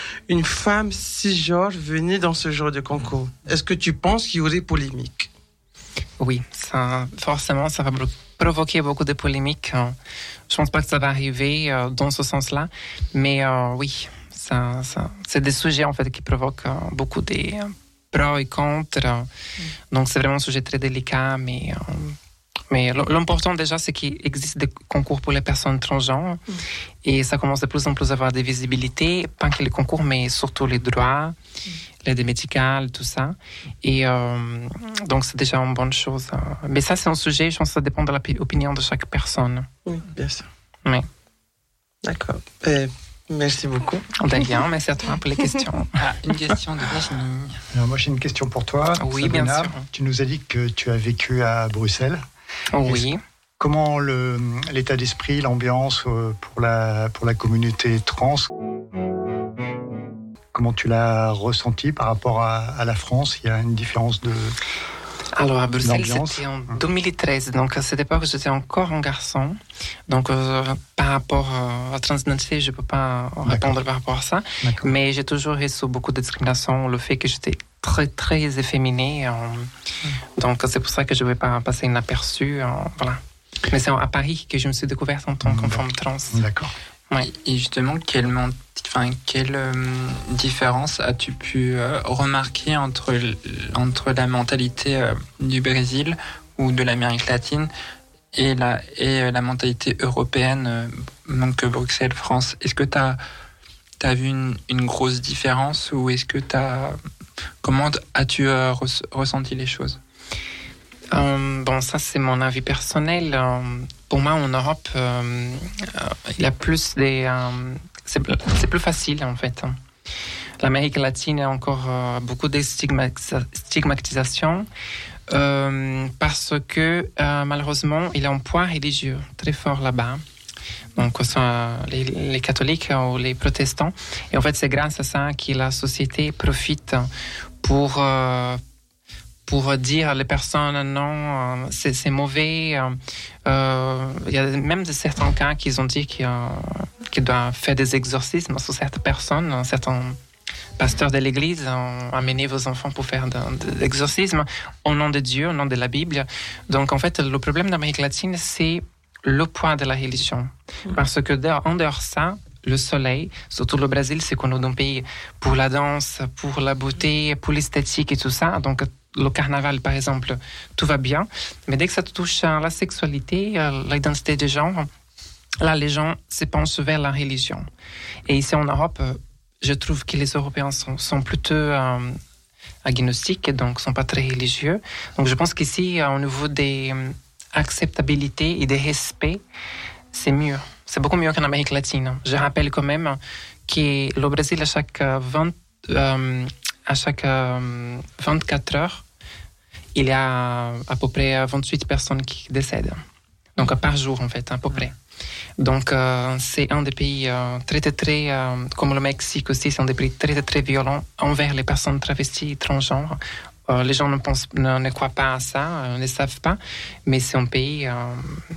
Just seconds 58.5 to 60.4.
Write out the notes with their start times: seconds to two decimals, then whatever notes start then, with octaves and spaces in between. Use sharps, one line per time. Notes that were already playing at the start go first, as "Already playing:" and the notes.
Already playing: E2 E3 A3 F#4
58.59 A2
58.92 F#2 E3 A3 F#4
59.25 A2
59.57 F#2 B2 D3 B3
59.91 A2